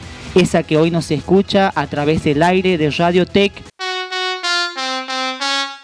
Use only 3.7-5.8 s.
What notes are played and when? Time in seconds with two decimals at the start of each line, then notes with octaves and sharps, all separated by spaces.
3.80 F#4
4.11 F#4
4.43 F4
4.77 C4
5.09 C4
5.40 C#4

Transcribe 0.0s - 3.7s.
esa que hoy nos escucha a través del aire de Radio Tech